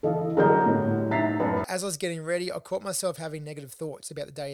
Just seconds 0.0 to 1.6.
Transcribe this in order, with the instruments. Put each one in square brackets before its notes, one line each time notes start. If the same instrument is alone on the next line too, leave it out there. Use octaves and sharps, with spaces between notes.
[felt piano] E3 [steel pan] A4 D#5 F5
[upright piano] D3 F#3 G3 [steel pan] G#4 A#4 D#5 [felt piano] A#5 G6
[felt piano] A2
[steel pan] D#4 E5 A#5 [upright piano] A6 B6 C7
[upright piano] F#2 [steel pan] B4 A5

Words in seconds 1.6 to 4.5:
as I was getting ready, I caught myself having negative thoughts about the day